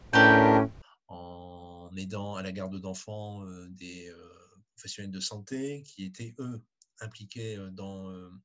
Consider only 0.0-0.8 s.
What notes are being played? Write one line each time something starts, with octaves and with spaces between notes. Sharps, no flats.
A2 C#4 D4 G4 A#4 B4 G5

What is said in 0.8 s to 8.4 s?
en aidant à la garde d'enfants des professionnels de santé qui étaient, eux, impliqués dans